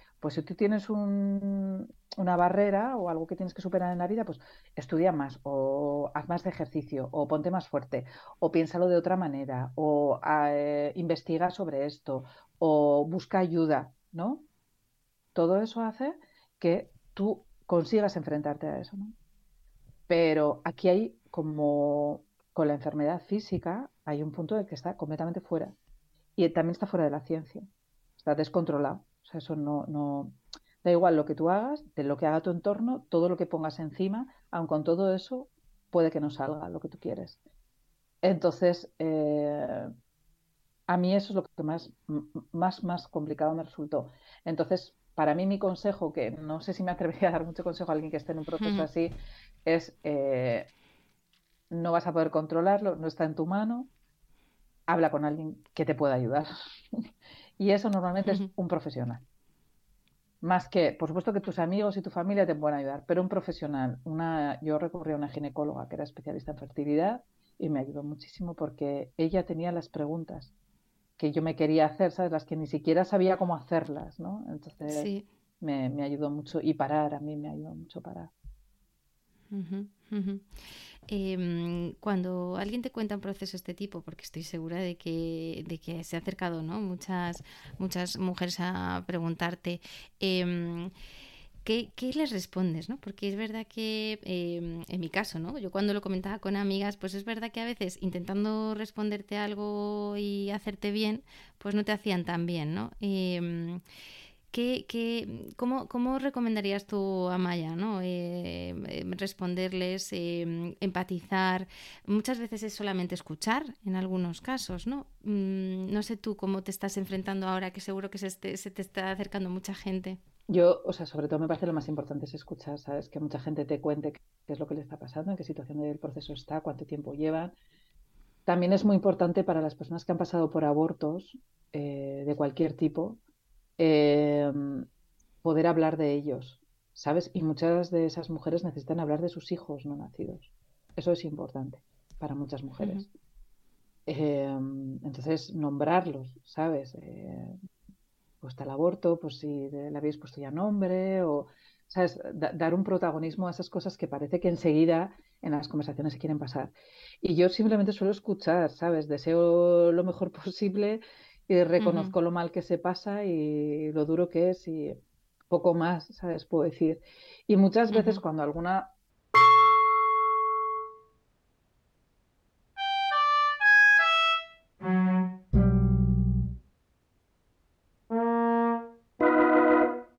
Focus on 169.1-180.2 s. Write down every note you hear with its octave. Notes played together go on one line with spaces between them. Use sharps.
A4 C#6 C7
G5
D5
G#5
E5
F#3
B1 F#3 G3
A#3
B3 D#4 F4 B4